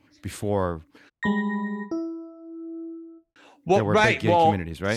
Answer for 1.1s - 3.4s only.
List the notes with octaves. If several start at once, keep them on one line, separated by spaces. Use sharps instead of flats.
G3 G#3 B5 A#6
E4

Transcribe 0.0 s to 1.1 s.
before